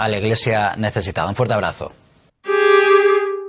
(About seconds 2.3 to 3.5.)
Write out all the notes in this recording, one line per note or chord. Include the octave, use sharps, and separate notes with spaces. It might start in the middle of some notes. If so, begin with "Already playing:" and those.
G4 G#4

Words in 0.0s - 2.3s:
a la Iglesia Necesitada. Un fuerte abrazo.